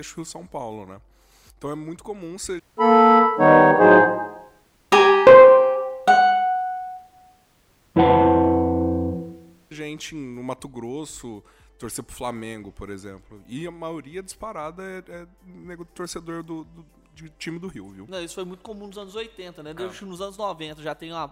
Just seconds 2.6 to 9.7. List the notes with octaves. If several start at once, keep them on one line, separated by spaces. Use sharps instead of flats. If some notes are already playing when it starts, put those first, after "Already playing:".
A#3 A4 B5
D#3 G3 B3 D#4 C#5
A2 F3 F#3 D#4 G#4 C5
G4 G#5 A#5
C5
F#5
F2 E4 B4 C5 F#5 A5